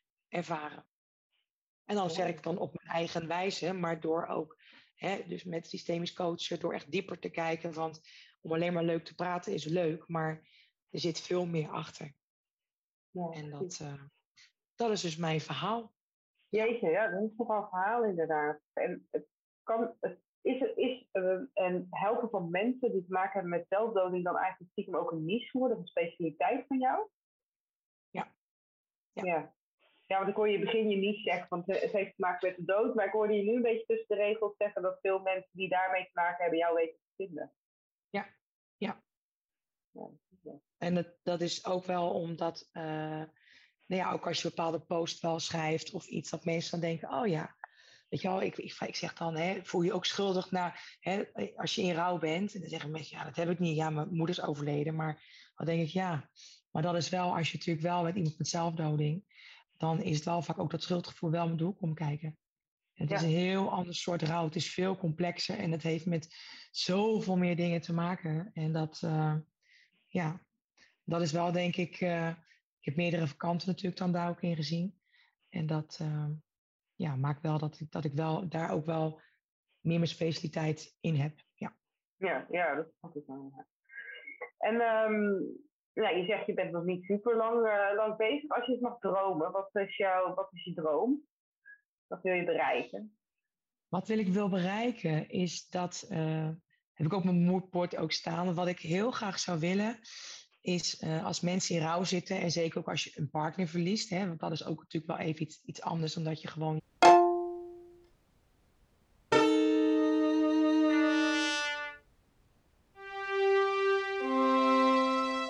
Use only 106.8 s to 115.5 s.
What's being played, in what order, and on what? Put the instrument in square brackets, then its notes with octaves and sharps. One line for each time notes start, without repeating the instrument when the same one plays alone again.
[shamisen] F4 A5
[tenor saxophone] D#4 [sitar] A4
[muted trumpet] D4
[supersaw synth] G4
[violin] C4 [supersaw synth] E5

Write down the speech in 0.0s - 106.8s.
ervaren. En dan zeg ik dan op mijn eigen wijze, maar door ook, hè, dus met systemisch coachen, door echt dieper te kijken. Want om alleen maar leuk te praten is leuk, maar er zit veel meer achter. Ja, en dat, uh, dat is dus mijn verhaal. Jeetje, ja, dat is nogal verhaal inderdaad. En het, kan, het is, is uh, een helpen van mensen die te maken hebben met zelfdoding dan eigenlijk stiekem ook een niche geworden, een specialiteit van jou? Ja. Ja. ja. ja want ik hoor je begin je niche zeggen, want het heeft te maken met de dood. Maar ik hoorde je nu een beetje tussen de regels zeggen dat veel mensen die daarmee te maken hebben jou weten te vinden. Ja, ja. En dat, dat is ook wel omdat, uh, nou ja, ook als je bepaalde post wel schrijft of iets, dat mensen dan denken, oh ja, weet je wel, ik, ik, ik zeg dan, hè, voel je ook schuldig naar, hè, als je in rouw bent. En dan zeggen mensen, ja, dat heb ik niet, ja, mijn moeder is overleden. Maar dan denk ik, ja, maar dat is wel, als je natuurlijk wel met iemand met zelfdoding, dan is het wel vaak ook dat schuldgevoel wel met de hoek kijken. Het is een heel ander soort rouw. Het is veel complexer en het heeft met zoveel meer dingen te maken. En dat, uh, ja, dat is wel denk ik, uh, ik heb meerdere kanten natuurlijk dan daar ook in gezien. En dat uh, ja, maakt wel dat ik, dat ik wel daar ook wel meer mijn specialiteit in heb. Ja, ja, ja dat snap ik wel. En um, je zegt je bent nog niet super lang, uh, lang bezig. Als je het mag dromen, wat is, jouw, wat is je droom? Wat wil je bereiken? Wat wil ik wil bereiken is dat heb ik ook mijn moodboard ook staan. Wat ik heel graag zou willen, is uh, als mensen in rouw zitten, en zeker ook als je een partner verliest, hè, want dat is ook natuurlijk wel even iets, iets anders dan dat je gewoon